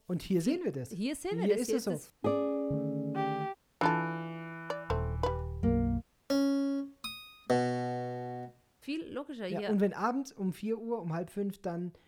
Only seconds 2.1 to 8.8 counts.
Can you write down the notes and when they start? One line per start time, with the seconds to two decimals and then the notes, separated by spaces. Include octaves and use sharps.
2.24 C#4 G#4 D5
2.70 D3 D#3 A3
3.15 G4
3.81 E3 D4 F4 A4
4.70 D5
4.90 D#1 A3 C4
5.23 G3 B4
5.63 B1 F#2 A#3
6.30 C#4
7.04 D#6
7.50 B2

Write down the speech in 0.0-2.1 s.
Und hier sehen wir das. Hier sehen wir hier das. Ist hier ist es so.